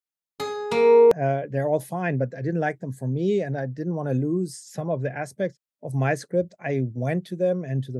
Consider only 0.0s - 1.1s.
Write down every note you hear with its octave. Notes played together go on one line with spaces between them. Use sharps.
G#4
A#3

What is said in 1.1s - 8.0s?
uh, they're all fine, but I didn't like them for me. And I didn't want to lose some of the aspects of my script. I went to them and to the